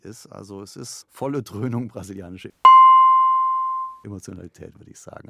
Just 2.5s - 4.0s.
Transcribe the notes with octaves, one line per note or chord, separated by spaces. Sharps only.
C6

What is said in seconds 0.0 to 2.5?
ist. Also es ist volle Dröhnung brasilianische